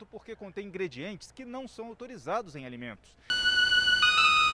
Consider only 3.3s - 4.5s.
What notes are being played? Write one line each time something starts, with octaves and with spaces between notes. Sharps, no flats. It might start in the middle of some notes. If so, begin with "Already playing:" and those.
Already playing: F#6
D#6
E6
D#6